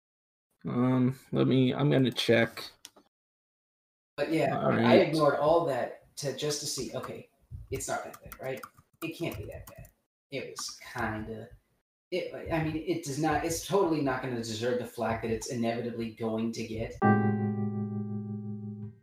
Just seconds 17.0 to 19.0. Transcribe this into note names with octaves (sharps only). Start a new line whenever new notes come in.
A2 C3 G#3 F#4 G4